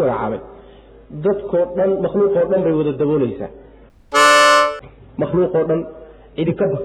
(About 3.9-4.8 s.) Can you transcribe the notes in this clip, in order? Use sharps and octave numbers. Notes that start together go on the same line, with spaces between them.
D4 A4 C5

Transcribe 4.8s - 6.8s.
makhluuqoo dhan cidi ka